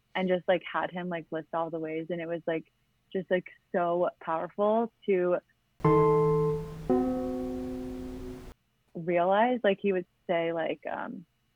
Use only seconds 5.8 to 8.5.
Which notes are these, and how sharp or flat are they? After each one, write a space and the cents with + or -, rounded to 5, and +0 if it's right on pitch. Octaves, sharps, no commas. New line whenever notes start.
D#3 +30 A4 +0 C6 +0
C4 -35 F#4 +0